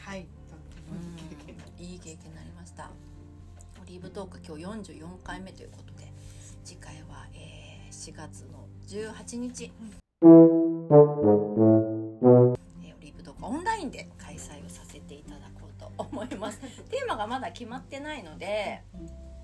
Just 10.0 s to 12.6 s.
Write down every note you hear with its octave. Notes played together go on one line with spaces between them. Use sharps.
E3
D3
G#2
A2
B2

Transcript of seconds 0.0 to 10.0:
はい。とってもいい経験になりました。オリーブトーク今日44回目ということで 次回は、えー4月の18日、